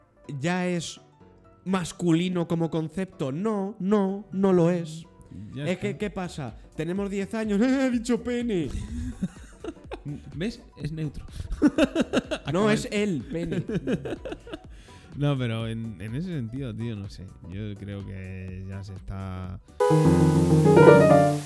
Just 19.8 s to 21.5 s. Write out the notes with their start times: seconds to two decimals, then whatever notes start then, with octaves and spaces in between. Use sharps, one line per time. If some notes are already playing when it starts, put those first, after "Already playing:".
Already playing: G#4 B4
19.90 D#3
20.05 F2
20.19 D#3
20.34 F2
20.50 D#3
20.64 F#2 G#4
20.77 A#4
20.79 D3 B4
20.87 A#4 D5
20.94 F#2
21.00 D#5
21.09 D3 D5 F5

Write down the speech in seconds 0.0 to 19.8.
ya es masculino como concepto. No, no, no lo es. Ya es está. que ¿qué pasa? Tenemos 10 años, ¡eh, he dicho pene. ¿Ves? Es neutro. no, es el pene. No, pero en, ese sentido, tío, no sé. Yo creo que ya se está.